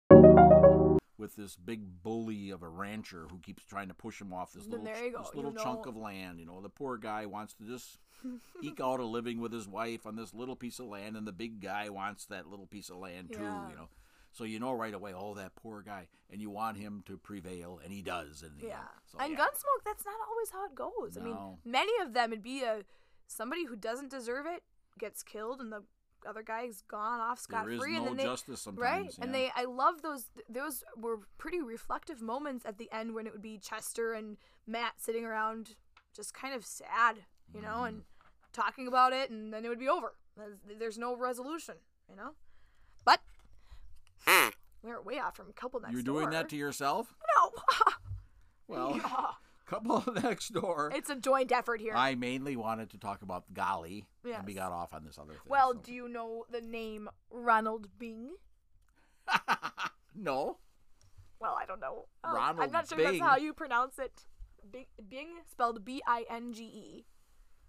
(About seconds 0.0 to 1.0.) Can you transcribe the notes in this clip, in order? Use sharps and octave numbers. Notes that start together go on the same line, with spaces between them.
D#2 D#3 F#3 C#5
D#5
F5
D#5
C#5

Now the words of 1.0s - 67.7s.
with this big bully of a rancher who keeps trying to push him off this Then little, this You little chunk know- of land. You know, the poor guy wants to just eke out a living with his wife on this little piece of land, and the big guy wants that little piece of land too. Yeah. You know. So you know right away, oh, that poor guy, and you want him to prevail, and he does. In And Yeah. so, and yeah. Gunsmoke, that's not always how it goes. I mean, many of them it'd be a somebody who doesn't deserve it gets killed and the other guy's gone off scot There is free and no then they justice sometimes, right and they I love those those were pretty reflective moments at the end when it would be Chester and Matt sitting around just kind of sad you know and Mm-hmm. talking about it and then it would be over there's no resolution you know but we're way off from a couple next door. You're doing that to yourself? no Well, couple next door. it's a joint effort here I mainly wanted to talk about Golly, and we got off on this other thing. Well, so- do you know the name Ronald Bing? no, Well, I don't know. Oh, I'm Ronald not sure Bing. that's how you pronounce it. Bing, Bing spelled B I N G E.